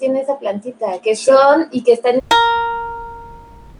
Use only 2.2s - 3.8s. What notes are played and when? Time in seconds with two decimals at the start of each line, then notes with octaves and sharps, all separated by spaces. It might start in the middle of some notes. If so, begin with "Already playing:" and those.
2.31 A#4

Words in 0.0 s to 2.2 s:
tiene esa plantita? Que son y que están